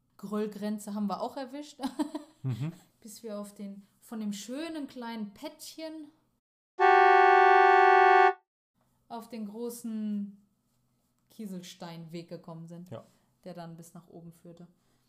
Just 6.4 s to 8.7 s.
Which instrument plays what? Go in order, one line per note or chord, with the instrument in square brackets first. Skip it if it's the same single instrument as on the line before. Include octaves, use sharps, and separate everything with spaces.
[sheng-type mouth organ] F#4 G4 A5